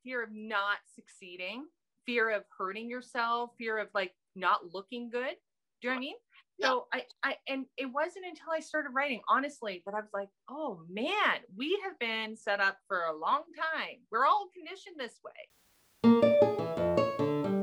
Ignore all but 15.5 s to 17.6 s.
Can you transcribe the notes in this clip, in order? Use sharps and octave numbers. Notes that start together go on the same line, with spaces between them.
A#3
D5
G#4
E3
F2
C#5
D3
G3